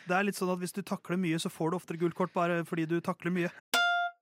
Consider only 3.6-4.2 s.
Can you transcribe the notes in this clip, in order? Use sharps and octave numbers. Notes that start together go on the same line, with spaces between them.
F5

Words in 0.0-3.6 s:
Det er litt sånn at hvis du takler mye, så får du oftere gult kort bare fordi du takler mye.